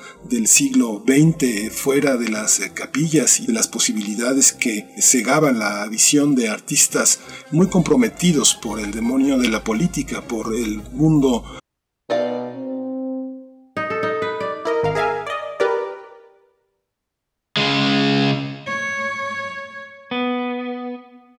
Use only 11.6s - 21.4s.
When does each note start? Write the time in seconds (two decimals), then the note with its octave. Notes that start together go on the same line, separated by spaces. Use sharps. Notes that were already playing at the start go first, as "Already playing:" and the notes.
12.10 B2 D#4 D5 F5
12.56 C4
13.77 D#4
13.90 A4
14.03 D#4
14.22 B4
14.40 D5
14.65 E4 A#4 D#5
14.83 G#1 A#4 F5
14.95 G#4 A#4 E5 F5 G#5
15.26 D5 D#5
15.60 G4 A#4 B4 D5
17.57 C#3 G#3
18.66 C#5
20.11 B3